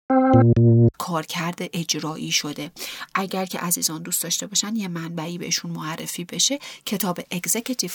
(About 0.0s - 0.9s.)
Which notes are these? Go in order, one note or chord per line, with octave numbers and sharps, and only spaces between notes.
C4
A#2
A#2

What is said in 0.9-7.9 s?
کارکرد اجرایی شده. اگر که عزیزان دوست داشته باشن یه منبعی بهشون معرفی بشه. کتاب Executive